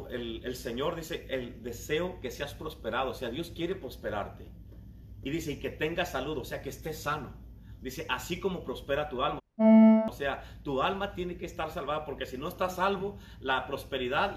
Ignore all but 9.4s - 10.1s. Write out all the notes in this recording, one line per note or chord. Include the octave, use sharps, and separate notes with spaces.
A3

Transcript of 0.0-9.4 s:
el, el, Señor dice, el deseo que seas prosperado, o sea, Dios quiere prosperarte. Y dice, y que tengas salud, o sea, que estés sano. Dice, así como prospera tu alma.